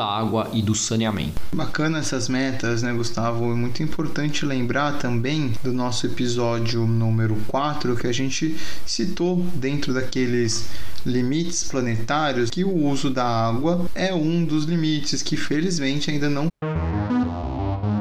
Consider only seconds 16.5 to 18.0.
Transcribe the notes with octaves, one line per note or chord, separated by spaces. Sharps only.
D#3
E2
G#2
B3
F2
C2
G2
G#2